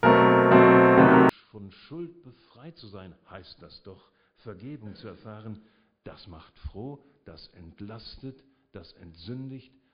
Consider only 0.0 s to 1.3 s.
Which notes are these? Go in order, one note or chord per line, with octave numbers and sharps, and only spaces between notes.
B2 F#3 A3 C4 A#4
B2 F#3 A3 C4
C3 D#3 F#3 A3 B4
A#4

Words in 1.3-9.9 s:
von Schuld befreit zu sein, heißt das doch, Vergebung zu erfahren, das macht froh, das entlastet, das entsündigt